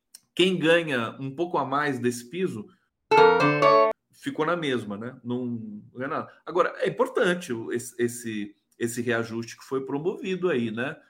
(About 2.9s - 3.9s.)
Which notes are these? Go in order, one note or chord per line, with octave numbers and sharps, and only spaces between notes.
A4
F2 A#4
D3 C5
A3 C#5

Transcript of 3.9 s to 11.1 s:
ficou na mesma, né? Não, não é nada. Agora, é importante esse, esse, esse reajuste que foi promovido aí, né?